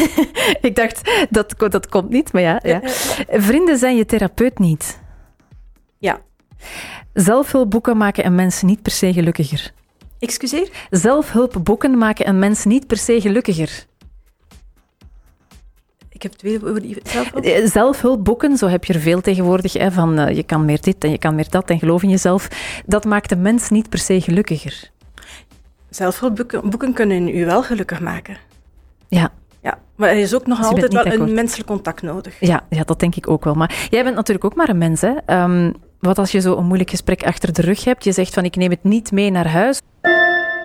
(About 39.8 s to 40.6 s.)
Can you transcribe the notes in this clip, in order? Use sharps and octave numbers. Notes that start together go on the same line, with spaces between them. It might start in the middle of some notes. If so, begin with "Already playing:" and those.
F4 E5 F5 A6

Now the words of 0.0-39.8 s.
ik dacht, dat, dat komt niet, maar ja, ja. Vrienden zijn je therapeut niet. Ja. Zelfhulpboeken maken een mens niet per se gelukkiger. Excuseer? Zelfhulpboeken maken een mens niet per se gelukkiger. Ik heb het weer over die zelfhulp. Zelfhulpboeken, zo heb je er veel tegenwoordig, hè, van uh, je kan meer dit en je kan meer dat en geloof in jezelf. Dat maakt de mens niet per se gelukkiger. Zelfhulpboeken boeken kunnen u wel gelukkig maken. Ja. Ja, maar er is ook nog dus altijd wel akkoord. een menselijk contact nodig. Ja, ja, dat denk ik ook wel. Maar jij bent natuurlijk ook maar een mens, hè. Um, wat als je zo een moeilijk gesprek achter de rug hebt? Je zegt van ik neem het niet mee naar huis.